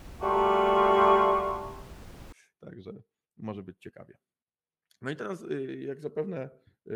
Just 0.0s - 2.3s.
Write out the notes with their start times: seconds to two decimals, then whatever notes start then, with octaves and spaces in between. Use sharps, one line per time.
0.22 G3 A3 A#3 F4 F#4